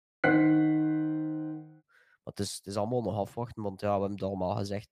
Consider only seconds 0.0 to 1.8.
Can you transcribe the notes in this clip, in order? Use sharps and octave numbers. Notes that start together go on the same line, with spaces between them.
D#3 C5 F#5 F#6 B6 C7